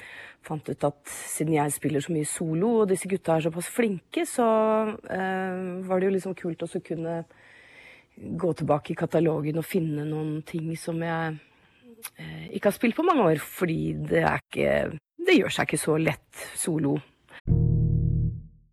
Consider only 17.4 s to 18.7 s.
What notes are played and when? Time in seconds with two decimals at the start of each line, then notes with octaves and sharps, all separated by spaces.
17.47 E1 A#2 D#3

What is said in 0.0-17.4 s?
fant ut at siden jeg spiller så mye solo, og disse gutta er såpass flinke, så eh, var det jo liksom kult også å kunne gå tilbake i katalogen og finne noen ting som jeg eh, ikke har spilt på mange år, fordi det er ikke Det gjør seg ikke så lett solo.